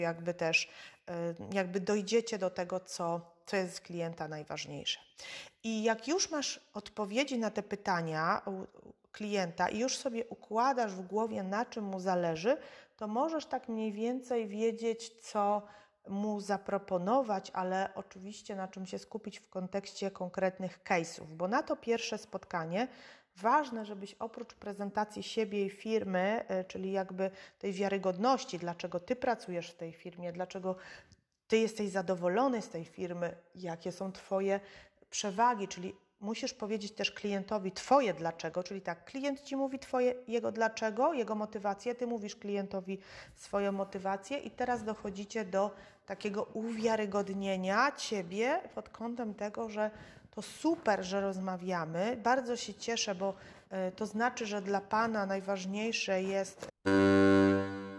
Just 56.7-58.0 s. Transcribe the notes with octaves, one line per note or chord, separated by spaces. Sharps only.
G2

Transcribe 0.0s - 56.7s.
jakby też jakby dojdziecie do tego, co, co jest z klienta najważniejsze. I jak już masz odpowiedzi na te pytania klienta i już sobie układasz w głowie, na czym mu zależy, to możesz tak mniej więcej wiedzieć, co mu zaproponować, ale oczywiście na czym się skupić w kontekście konkretnych case'ów, bo na to pierwsze spotkanie ważne, żebyś oprócz prezentacji siebie i firmy, e, czyli jakby tej wiarygodności, dlaczego ty pracujesz w tej firmie, dlaczego ty jesteś zadowolony z tej firmy, jakie są twoje przewagi, czyli musisz powiedzieć też klientowi Twoje dlaczego, czyli tak, klient Ci mówi Twoje, jego dlaczego, jego motywację, Ty mówisz klientowi swoją motywację i teraz dochodzicie do takiego uwiarygodnienia Ciebie pod kątem tego, że to super, że rozmawiamy. Bardzo się cieszę, bo e, to znaczy, że dla Pana najważniejsze jest,